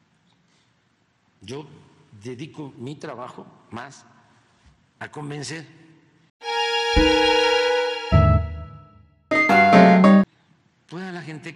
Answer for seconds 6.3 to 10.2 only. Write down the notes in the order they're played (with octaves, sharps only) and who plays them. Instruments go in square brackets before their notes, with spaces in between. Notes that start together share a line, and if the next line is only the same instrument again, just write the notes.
[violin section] A#4 G#5 F6
[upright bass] D#4 [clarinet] B4
[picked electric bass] D#2 G#2 D3 [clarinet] E5
[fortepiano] D#4 D#5 [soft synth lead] C7
[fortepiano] G2 F#4 [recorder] F5
[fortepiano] C3 G#3 A3 [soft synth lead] F#3
[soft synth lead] G3 [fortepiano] D#4 C#5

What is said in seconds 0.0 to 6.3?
Yo dedico mi trabajo más a convencer